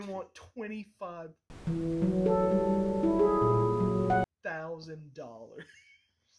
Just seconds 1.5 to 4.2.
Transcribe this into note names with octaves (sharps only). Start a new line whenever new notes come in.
E3
F#3
A4
G3
E4
G#4
A#2
F#3
F#5